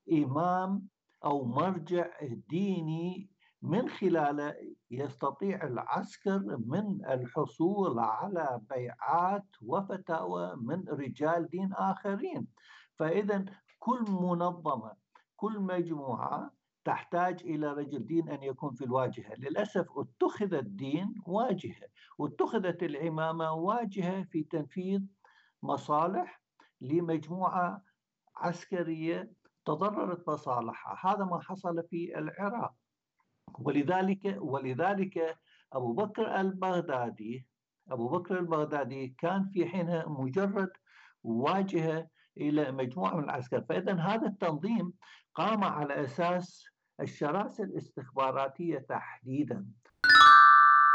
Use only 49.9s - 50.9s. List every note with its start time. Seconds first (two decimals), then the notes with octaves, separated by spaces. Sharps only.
50.04 F#6
50.09 A6
50.15 E6
50.21 D6
50.26 G6